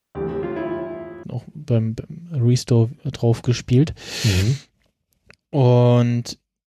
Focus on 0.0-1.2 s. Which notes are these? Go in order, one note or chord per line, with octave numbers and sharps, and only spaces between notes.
D2 C3 E3 G4
G4
F4
E4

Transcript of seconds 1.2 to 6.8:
noch beim, beim Restore drauf gespielt. Und